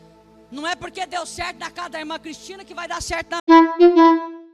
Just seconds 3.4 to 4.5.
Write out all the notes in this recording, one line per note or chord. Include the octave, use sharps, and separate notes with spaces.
E4
F4
E4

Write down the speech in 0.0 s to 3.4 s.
Não é porque deu certo na casa da irmã Cristina que vai dar certo na